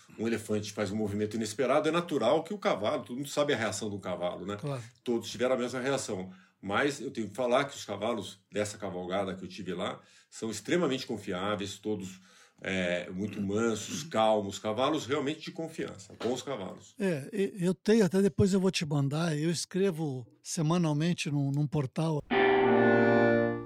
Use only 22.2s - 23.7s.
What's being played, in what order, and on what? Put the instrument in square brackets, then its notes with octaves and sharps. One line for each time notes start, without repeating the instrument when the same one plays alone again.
[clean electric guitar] B2 F4 G4
[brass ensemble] A#2 D4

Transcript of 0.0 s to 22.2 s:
um elefante faz um movimento inesperado, é natural que o cavalo, todo mundo sabe a reação do cavalo, né? Claro. Todos tiveram a mesma reação. Mas eu tenho que falar que os cavalos dessa cavalgada que eu tive lá são extremamente confiáveis, todos é, muito mansos, calmos, cavalos realmente de confiança, bons cavalos. É, eu tenho, até depois eu vou te mandar, eu escrevo semanalmente num, num portal